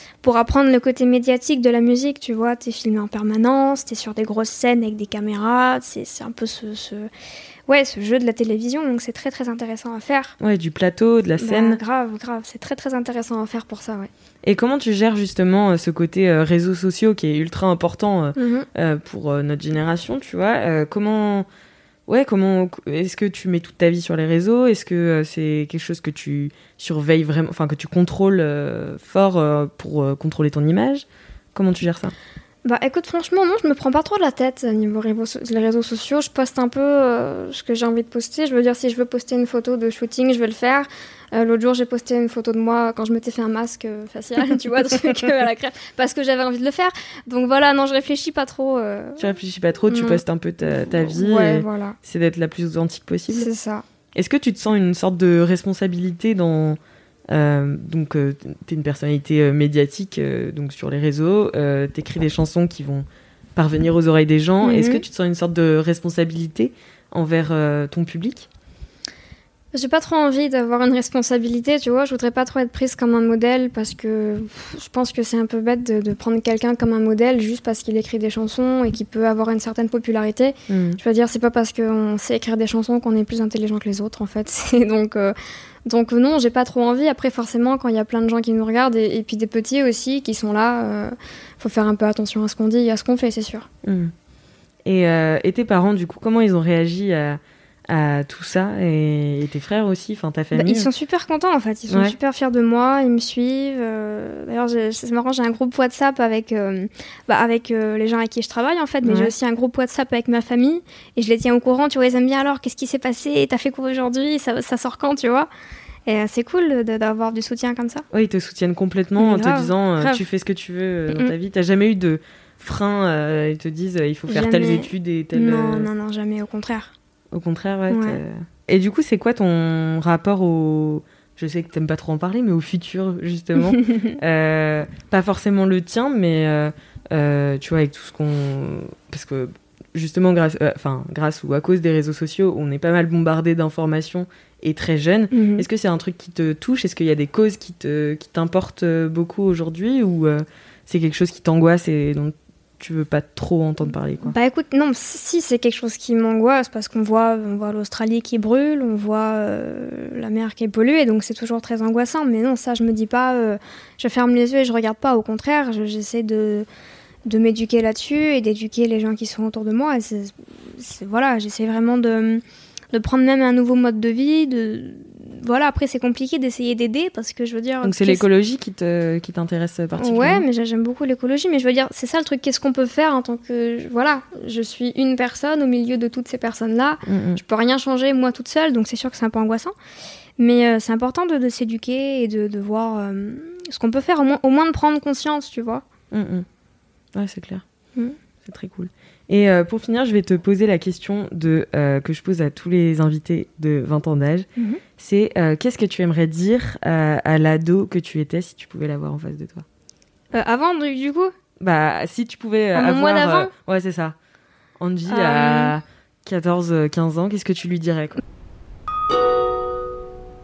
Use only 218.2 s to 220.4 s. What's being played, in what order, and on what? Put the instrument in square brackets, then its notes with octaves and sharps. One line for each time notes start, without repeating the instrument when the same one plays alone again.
[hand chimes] D#6
[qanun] F#4 A#5 B5 [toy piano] G#4 A4 B4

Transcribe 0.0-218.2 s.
pour apprendre le côté médiatique de la musique. Tu vois, t'es filmé en permanence, t'es sur des grosses scènes avec des caméras, c'est c'est un peu ce, ce, ouais, ce jeu de la télévision, donc c'est très très intéressant à faire. Ouais, du plateau, de la Bah, scène. grave, grave, c'est très très intéressant à faire pour ça, ouais. Et comment tu gères justement euh, ce côté euh, réseaux sociaux qui est ultra important euh, Mhm. pour notre génération, tu vois Comment Ouais, comment est-ce que tu mets toute ta vie sur les réseaux? Est-ce que euh, c'est quelque chose que tu surveilles vraiment, enfin que tu contrôles euh, fort euh, pour contrôler ton image? Comment tu gères ça? Bah écoute, franchement, non, je me prends pas trop la tête euh, niveau les réseaux sociaux. Je poste un peu euh, ce que j'ai envie de poster. Je veux dire, si je veux poster une photo de shooting, je vais le faire. Euh, L'autre jour, j'ai posté une photo de moi quand je m'étais fait un masque facial, tu vois, truc à la crème, parce que j'avais envie de le faire. Donc voilà, non, je réfléchis pas trop. euh, Tu réfléchis pas trop, tu Non. postes un peu ta, ta vie. Ouais, voilà, C'est d'être la plus authentique possible. c'est ça. Est-ce que tu te sens une sorte de responsabilité dans euh, donc euh, t'es une personnalité euh, médiatique euh, donc sur les réseaux, euh, t'écris des chansons qui vont parvenir aux oreilles des gens. Mhm. Est-ce que tu te sens une sorte de responsabilité envers ton public? J'ai pas trop envie d'avoir une responsabilité, tu vois. Je voudrais pas trop être prise comme un modèle parce que pff, je pense que c'est un peu bête de, de prendre quelqu'un comme un modèle juste parce qu'il écrit des chansons et qu'il peut avoir une certaine popularité. Je veux dire, c'est pas parce qu'on sait écrire des chansons qu'on est plus intelligent que les autres, en fait. C'est donc, donc non, j'ai pas trop envie. Après, forcément, quand il y a plein de gens qui nous regardent et, puis des petits aussi qui sont là, euh, faut faire un peu attention à ce qu'on dit et à ce qu'on fait, c'est sûr. Mhm. Et, euh, et tes parents, du coup, comment ils ont réagi à, à tout ça et, et tes frères aussi, enfin ta Bah, famille ils sont super contents en fait, ils sont Ouais. super fiers de moi, ils me suivent. euh, D'ailleurs, c'est marrant, j'ai un groupe WhatsApp avec, euh, bah, avec euh, les gens avec qui je travaille en fait, mais Ouais. j'ai aussi un groupe WhatsApp avec ma famille et je les tiens au courant. Tu vois, ils aiment bien alors, qu'est-ce qui s'est passé? T'as fait quoi aujourd'hui? Ça, ça sort quand, tu vois? Et euh, c'est cool d'avoir du soutien comme ça. Oui, ils te soutiennent complètement en te disant euh, tu fais ce que tu veux euh, dans ta vie. T'as jamais eu de frein euh, Ils te disent il faut faire telles Jamais. études et telles. Non, non, non, jamais, au contraire. Au contraire, ouais. Et du coup, c'est quoi ton rapport au. Je sais que t'aimes pas trop en parler, mais au futur, justement. Euh, pas forcément le tien, mais euh, euh, tu vois, avec tout ce qu'on. Parce que justement, grâce, enfin, grâce ou à cause des réseaux sociaux, on est pas mal bombardé d'informations et très jeune. Mhm. Est-ce que c'est un truc qui te touche? Est-ce qu'il y a des causes qui te qui t'importent euh, beaucoup aujourd'hui? Ou c'est quelque chose qui t'angoisse et dont tu veux pas trop entendre parler quoi Bah écoute, non, si c'est quelque chose qui m'angoisse parce qu'on voit, on voit l'Australie qui brûle, on voit euh, la mer qui est polluée, donc c'est toujours très angoissant. Mais non, ça, je me dis pas, euh, je ferme les yeux et je regarde pas. Au contraire, je- j'essaie de de m'éduquer là-dessus et d'éduquer les gens qui sont autour de moi. Voilà, j'essaie vraiment de de prendre même un nouveau mode de vie. De voilà, après c'est compliqué d'essayer d'aider parce que je veux dire. Donc c'est l'écologie qui te qui t'intéresse particulièrement Ouais, mais j'ai- j'aime beaucoup l'écologie. Mais je veux dire, c'est ça le truc. Qu'est-ce qu'on peut faire en tant que. Voilà, je suis une personne au milieu de toutes ces personnes-là. Mm, mm. Je peux rien changer moi toute seule, donc c'est sûr que c'est un peu angoissant. Mais euh, c'est important de, de s'éduquer et de, de voir euh, ce qu'on peut faire, au moins, au moins de prendre conscience, tu vois. Mm, mm. Ouais, c'est clair. Mm. C'est très cool. Et euh, pour finir, je vais te poser la question de, euh, que je pose à tous les invités de 20 ans d'âge. Mhm. C'est euh, qu'est-ce que tu aimerais dire à, à l'ado que tu étais si tu pouvais l'avoir en face de toi? Euh, avant, du, coup, Bah, si tu pouvais mon avoir... moi d'avant ouais, c'est ça. Angie Euh, à 14-15 ans, qu'est-ce que tu lui dirais quoi?